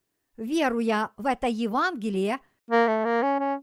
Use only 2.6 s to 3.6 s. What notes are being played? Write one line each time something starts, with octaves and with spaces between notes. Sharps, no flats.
A#3
A3
A#3
C#4
C#4